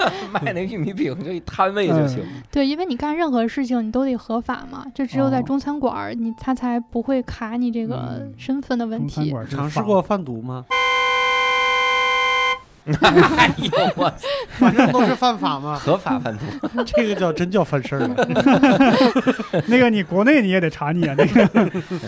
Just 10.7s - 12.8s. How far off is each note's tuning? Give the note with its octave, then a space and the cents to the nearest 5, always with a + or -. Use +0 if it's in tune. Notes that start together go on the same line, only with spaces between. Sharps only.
B4 +15 G5 +15 C6 +0